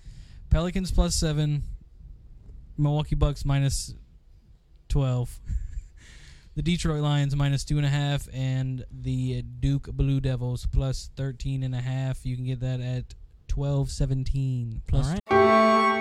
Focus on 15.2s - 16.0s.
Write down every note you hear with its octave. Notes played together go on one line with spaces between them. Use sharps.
A3 G4 C#6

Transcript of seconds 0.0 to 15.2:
Pelicans plus seven. Milwaukee Bucks minus twelve. The Detroit Lions minus two and a half, and the Duke Blue Devils plus thirteen and a half. You can get that at twelve seventeen plus All right.